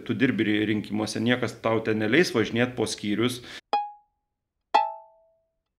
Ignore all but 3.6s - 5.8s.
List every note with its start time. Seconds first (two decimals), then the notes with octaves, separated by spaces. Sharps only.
3.73 G#5
4.74 E5 G#5 A5